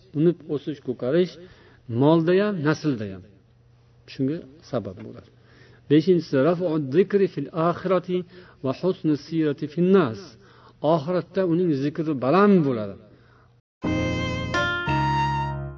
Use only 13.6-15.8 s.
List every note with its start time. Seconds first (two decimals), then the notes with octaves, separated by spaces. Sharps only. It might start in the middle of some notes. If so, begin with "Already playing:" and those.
13.84 D#1 F2 D#4 C5
14.54 F4
14.87 C#2 D#4 A#5 E7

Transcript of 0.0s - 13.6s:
unib o'sish ko'karish molda ham naslda ham shunga sabab bo'ladi. Beshinchisi fil sirati nas. Oxiratda uning zikri baland bo'ladi.